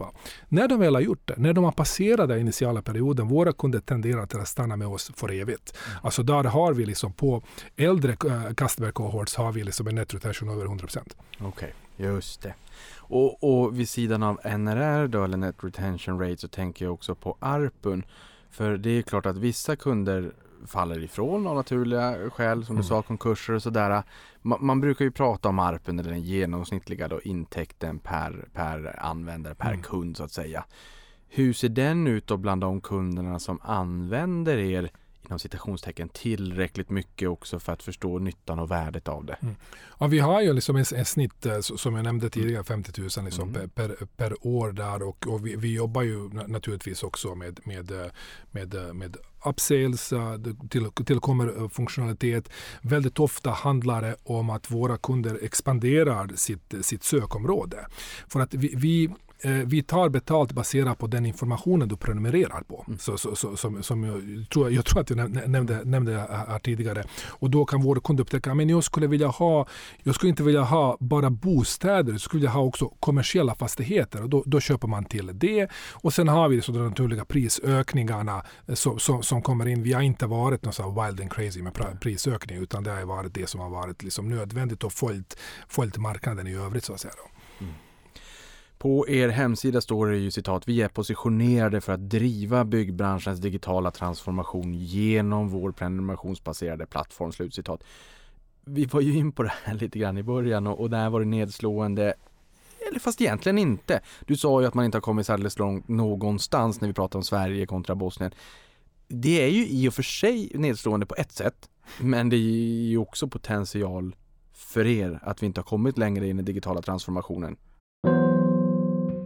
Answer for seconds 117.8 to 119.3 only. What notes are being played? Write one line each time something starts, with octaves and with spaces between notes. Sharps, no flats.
E3 F#3 B3 C5